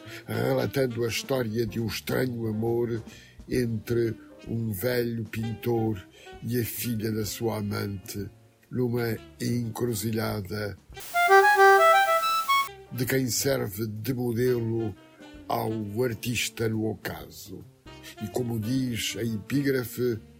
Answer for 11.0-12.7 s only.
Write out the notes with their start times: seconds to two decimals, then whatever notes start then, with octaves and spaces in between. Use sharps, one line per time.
11.15 F5
11.30 G4
11.43 G#5
11.57 G4
11.79 E5
11.93 G5
12.07 E5
12.22 E6
12.49 C#6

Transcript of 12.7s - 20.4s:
de quem serve de modelo ao artista no ocaso. E como diz a epígrafe,